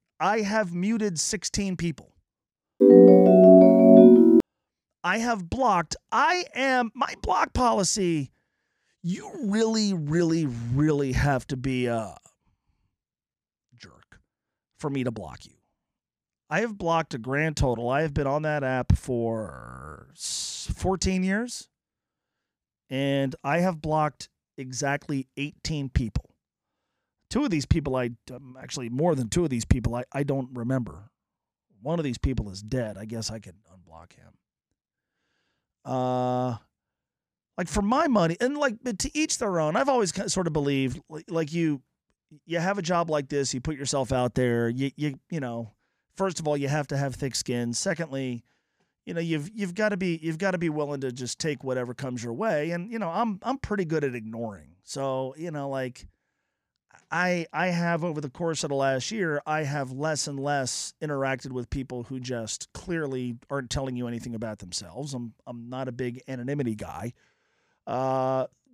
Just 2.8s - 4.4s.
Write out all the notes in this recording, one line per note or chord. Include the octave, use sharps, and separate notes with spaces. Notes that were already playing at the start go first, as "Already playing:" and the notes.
Already playing: A#3 B3 D4 G4 B4
F#3 B4
F#3 C#5
F#4 E5
C#4 E5
A#3 C#5
A#3
B3 F#4
E4